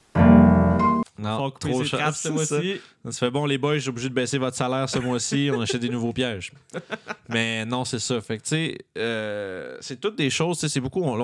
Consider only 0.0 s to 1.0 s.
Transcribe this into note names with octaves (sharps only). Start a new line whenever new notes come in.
F1 E3 G3 A#3
C6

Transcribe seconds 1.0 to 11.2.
non, faut trop cher. ce C'est ça. mois-ci. Ça fait bon, les boys, j'ai obligé de baisser votre salaire ce mois-ci, on achète des nouveaux pièges. mais non, c'est ça. Fait que, tu sais, euh, c'est toutes des choses, tu sais, c'est beaucoup, on, là,